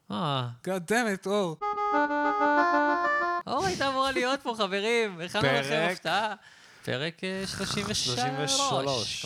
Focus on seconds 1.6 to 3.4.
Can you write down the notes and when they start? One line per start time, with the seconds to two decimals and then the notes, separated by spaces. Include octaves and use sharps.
1.61 G#4
1.76 G#4
1.93 D4
2.09 D4
2.24 G#4
2.40 D4
2.57 F4
2.73 D4
2.87 F4
3.04 D5
3.20 F4